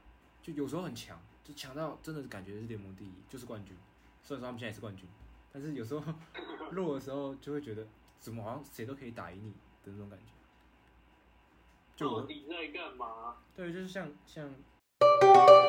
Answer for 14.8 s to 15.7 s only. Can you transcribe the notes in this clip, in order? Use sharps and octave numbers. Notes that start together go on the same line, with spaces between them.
D5
G4
F#4
D5